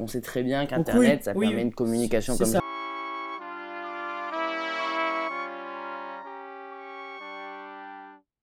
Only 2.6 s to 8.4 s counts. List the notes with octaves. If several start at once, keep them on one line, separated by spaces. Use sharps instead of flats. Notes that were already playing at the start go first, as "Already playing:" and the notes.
Already playing: C#4 E4 G4 C#6
G3 D4 F4
D6
G3 A#3 C#4 E4
C#6
G3 C#4 F4
A#5
C#4 G4
C#6
G3 D4 G4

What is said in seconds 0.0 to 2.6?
On sait très bien qu'Internet, oui, ça oui, permet oui. une communication C'est comme ça.